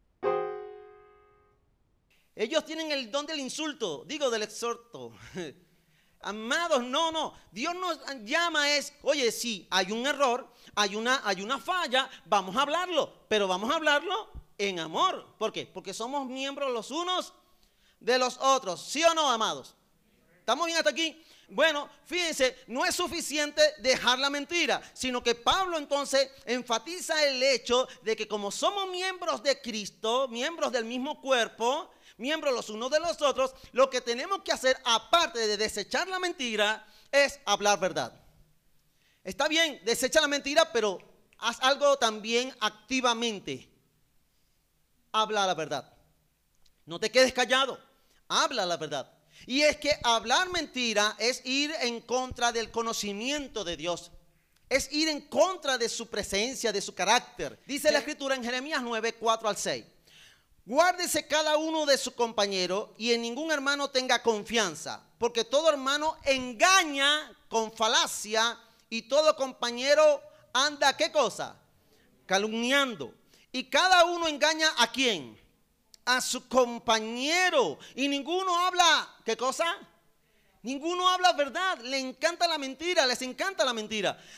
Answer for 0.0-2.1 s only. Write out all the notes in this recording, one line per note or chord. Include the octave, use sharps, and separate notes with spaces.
F#4 G#4 C5 G5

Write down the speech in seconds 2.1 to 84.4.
Ellos tienen el don del insulto, digo del exhorto. Amados, no, no. Dios nos llama es, oye, sí, hay un error, hay una, hay una falla, vamos a hablarlo, pero vamos a hablarlo en amor. ¿Por qué? Porque somos miembros los unos de los otros. ¿Sí o no, amados? ¿Estamos bien hasta aquí? Bueno, fíjense, no es suficiente dejar la mentira, sino que Pablo entonces enfatiza el hecho de que como somos miembros de Cristo, miembros del mismo cuerpo, miembros los unos de los otros, lo que tenemos que hacer, aparte de desechar la mentira, es hablar verdad. Está bien, desecha la mentira, pero haz algo también activamente. Habla la verdad. No te quedes callado. Habla la verdad. Y es que hablar mentira es ir en contra del conocimiento de Dios. Es ir en contra de su presencia, de su carácter. Dice la escritura en Jeremías 9, 4 al 6. Guárdese cada uno de su compañero y en ningún hermano tenga confianza, porque todo hermano engaña con falacia y todo compañero anda, ¿qué cosa? Calumniando. Y cada uno engaña a quién? A su compañero. Y ninguno habla, ¿qué cosa? Ninguno habla verdad, le encanta la mentira, les encanta la mentira.